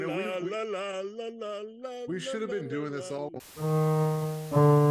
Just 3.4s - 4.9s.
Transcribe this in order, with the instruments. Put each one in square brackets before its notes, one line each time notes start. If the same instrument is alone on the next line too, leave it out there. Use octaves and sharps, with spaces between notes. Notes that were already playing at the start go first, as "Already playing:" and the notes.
[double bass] D#3
D3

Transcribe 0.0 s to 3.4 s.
know, we- la, we- la, la, la, la, la, We should have la, been doing la, this all la,